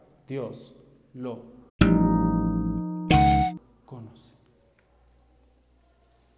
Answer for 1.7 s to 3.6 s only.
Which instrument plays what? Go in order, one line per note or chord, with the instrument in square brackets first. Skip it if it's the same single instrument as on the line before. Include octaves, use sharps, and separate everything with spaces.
[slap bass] A1 G3 [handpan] F3 D#4
[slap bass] C#2 D#3 [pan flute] F#5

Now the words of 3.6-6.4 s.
conoce.